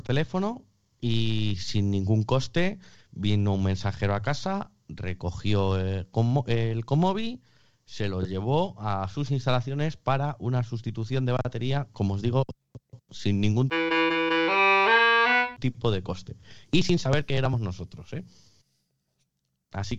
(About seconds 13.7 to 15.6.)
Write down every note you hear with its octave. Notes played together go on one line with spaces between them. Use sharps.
E3
E3
E3
E3
G3
A#3
B3